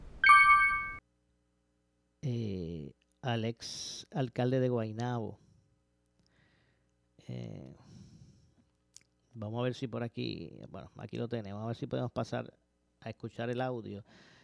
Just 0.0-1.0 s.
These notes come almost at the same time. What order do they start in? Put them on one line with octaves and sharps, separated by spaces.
G6 C#7 D6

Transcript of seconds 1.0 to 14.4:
eh, al ex alcalde de Guainabo. Eh, vamos a ver si por aquí, bueno, aquí lo tenemos, a ver si podemos pasar a escuchar el audio